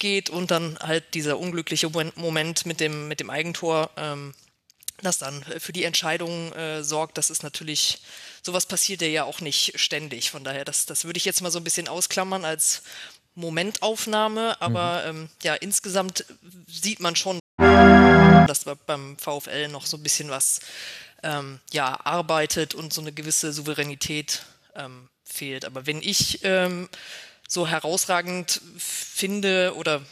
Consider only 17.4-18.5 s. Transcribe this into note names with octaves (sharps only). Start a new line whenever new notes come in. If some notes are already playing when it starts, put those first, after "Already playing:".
E2 G3 F5 G#6